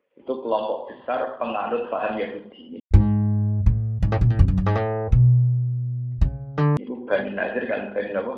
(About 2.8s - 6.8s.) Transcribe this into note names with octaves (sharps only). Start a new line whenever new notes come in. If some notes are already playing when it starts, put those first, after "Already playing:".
G#2
A2
G#2
A2
A#2
A2
F2
F#2
G2
G#2
A2
B2
C#3
D3